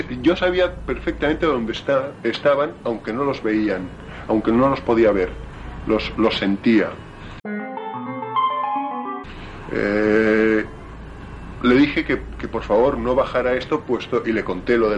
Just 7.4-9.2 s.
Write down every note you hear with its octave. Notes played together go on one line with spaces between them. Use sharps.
G#3
C4
A4
B2
C4
A4
C6
D5
G#5
C#4
B3
G4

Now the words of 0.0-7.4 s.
yo sabía perfectamente dónde está, estaban, aunque no los veían, aunque no los podía ver, los, los sentía.